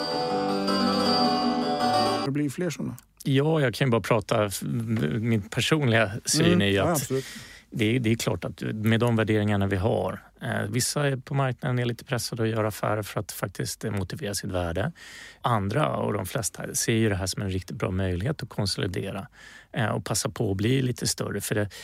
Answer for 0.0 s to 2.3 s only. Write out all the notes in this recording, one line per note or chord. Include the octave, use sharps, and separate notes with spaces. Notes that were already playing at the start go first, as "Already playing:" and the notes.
Already playing: E2 B3 D4
D3
G2
G3
G2 C4 E4
B3
E3
C4
E4
E2 B3 D4
A3
E2
D3
A2 B3 D4
D4 F#4
A3
E4 G4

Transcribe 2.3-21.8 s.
det bli fler sådana? Ja, jag kan bara prata min personliga syn mm, är att ja, det är, det är klart att med de värderingarna vi har. Eh, vissa på marknaden är lite pressade att göra affärer för att faktiskt motivera sitt värde. Andra och de flesta ser ju det här som en riktigt bra möjlighet att konsolidera eh, och passa på att bli lite större. För det,